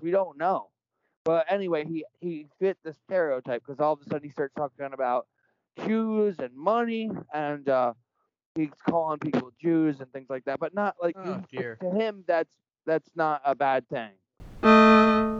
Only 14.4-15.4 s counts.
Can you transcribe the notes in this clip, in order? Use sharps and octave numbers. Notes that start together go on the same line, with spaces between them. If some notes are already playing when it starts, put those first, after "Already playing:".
A3 D#5